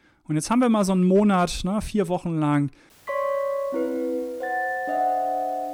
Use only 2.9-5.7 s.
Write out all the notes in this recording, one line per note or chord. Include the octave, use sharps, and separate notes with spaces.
C#5 D5 C6 C#6 B6
C4 E4 B4
C5 F#5 A6
D4 C5 D#5 E5 F#5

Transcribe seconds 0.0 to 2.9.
Und jetzt haben wir mal so einen Monat, ne, vier Wochen lang,